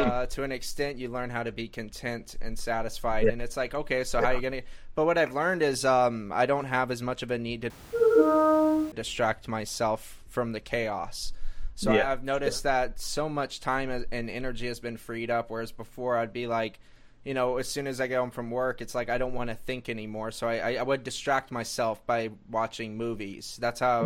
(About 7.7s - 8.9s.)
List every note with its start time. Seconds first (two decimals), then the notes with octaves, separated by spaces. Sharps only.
7.93 A#4
8.01 A4
8.09 A#4
8.17 D#4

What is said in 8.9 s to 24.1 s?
distract myself from the chaos so yeah. i've noticed that so much time and energy has been freed up whereas before i'd be like you know as soon as i get home from work it's like i don't want to think anymore so i, I, I would distract myself by watching movies that's how